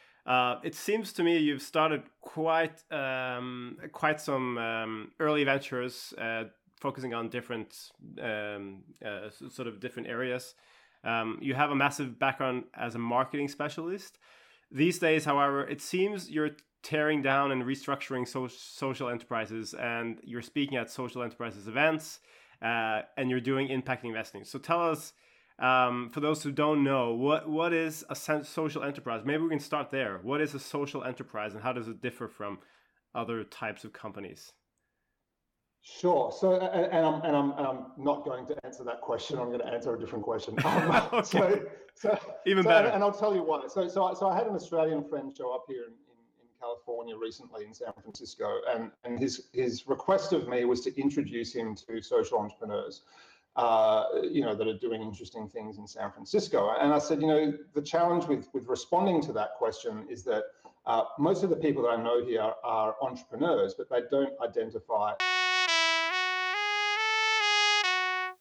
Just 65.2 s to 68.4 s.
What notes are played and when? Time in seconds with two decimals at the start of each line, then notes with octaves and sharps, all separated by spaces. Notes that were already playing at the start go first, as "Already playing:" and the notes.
Already playing: F#4
65.68 E4
66.11 F#4
66.54 G#4
66.97 A4
67.41 G#4
67.83 F#4